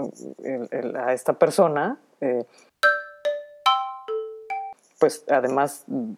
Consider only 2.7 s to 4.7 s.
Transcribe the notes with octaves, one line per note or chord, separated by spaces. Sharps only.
D5 E6 G6
D5
G5 C6 E6
A4
G5